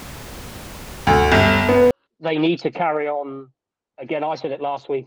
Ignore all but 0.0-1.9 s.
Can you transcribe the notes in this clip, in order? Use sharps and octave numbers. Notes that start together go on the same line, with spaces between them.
D2
G1
B3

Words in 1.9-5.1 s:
they need to carry on. Again, I said it last week.